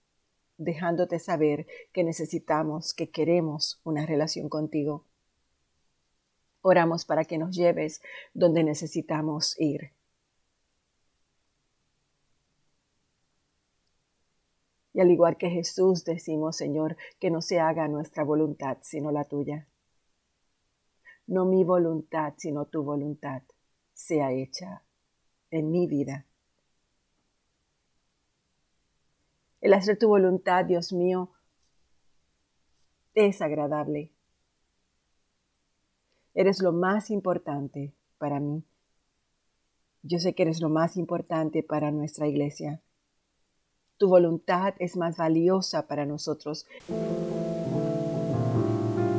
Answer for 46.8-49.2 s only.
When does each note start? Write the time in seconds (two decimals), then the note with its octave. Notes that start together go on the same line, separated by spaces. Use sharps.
46.88 E3 F3 A3 E4
46.99 G3
47.10 F3
47.30 E3 A3 E4
47.65 C3
47.71 D3 E3 A3 E4
48.13 C3 E3 A3 E4
48.29 C3
48.33 A#2
48.54 A2 G3 D4 F4
48.96 G3 D4 F4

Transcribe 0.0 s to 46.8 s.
dejándote saber que necesitamos, que queremos una relación contigo. Oramos para que nos lleves donde necesitamos ir. Y al igual que Jesús decimos, Señor, que no se haga nuestra voluntad, sino la tuya. No mi voluntad, sino tu voluntad sea hecha en mi vida. El hacer tu voluntad, Dios mío, es agradable. Eres lo más importante para mí. Yo sé que eres lo más importante para nuestra iglesia. Tu voluntad es más valiosa para nosotros